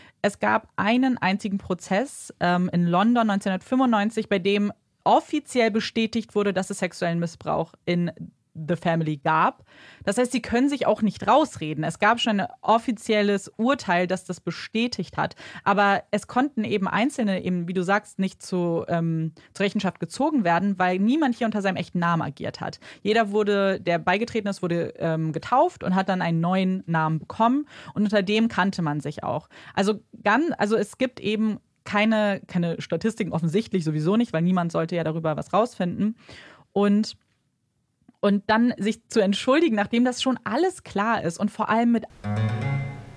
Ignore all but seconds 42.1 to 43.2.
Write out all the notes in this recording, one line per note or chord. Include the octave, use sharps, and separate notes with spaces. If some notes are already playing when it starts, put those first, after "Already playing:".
G#2
A2
B2
C#3